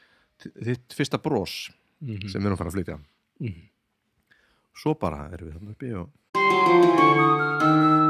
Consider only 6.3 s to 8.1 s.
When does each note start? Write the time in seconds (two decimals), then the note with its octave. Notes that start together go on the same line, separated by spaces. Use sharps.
6.35 G3 C6
6.50 F#3
6.66 F3
6.82 E3
6.97 D3 C#6
7.19 D#6
7.39 F6
7.60 D#3 E6
7.81 E6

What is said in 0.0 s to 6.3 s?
þitt fyrsta bros Mhm. sem við erum að fara að flytja. Mhm. svo bara erum við þannig uppi og